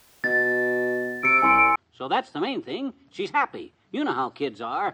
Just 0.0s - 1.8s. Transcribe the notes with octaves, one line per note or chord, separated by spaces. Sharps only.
B2 A6
C3 E6 C#7 D7
C2 G#5 C6 C#7